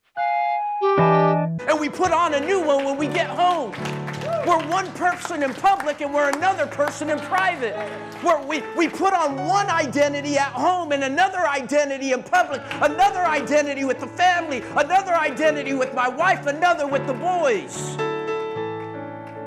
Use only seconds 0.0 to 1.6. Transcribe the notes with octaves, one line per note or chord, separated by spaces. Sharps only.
F5 G#5 F#6
G4
E3 D4 D#5 G#5 A5 G#6